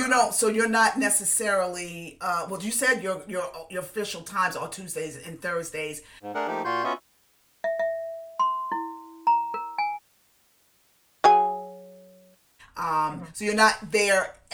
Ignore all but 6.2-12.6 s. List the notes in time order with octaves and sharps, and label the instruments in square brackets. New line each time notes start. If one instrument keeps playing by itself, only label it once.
[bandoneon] G#2
A3 D4 G#4 A#4 F#5
F3 A3 A#3 D#4 G4
A#2 F4 F#4 C6 G6
B3 C#4 F4 F#4 D#5 E5
[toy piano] E5
E5
C6
E4
A#5
A#4
G#5
[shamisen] F#3 G#4 G#5